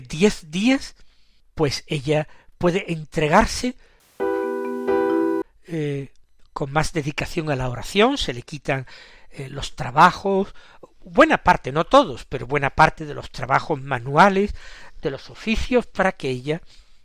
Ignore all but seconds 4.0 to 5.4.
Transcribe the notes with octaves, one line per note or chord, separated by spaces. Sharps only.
E4 G4 B4
B3
B3
E4 G4 B4
E4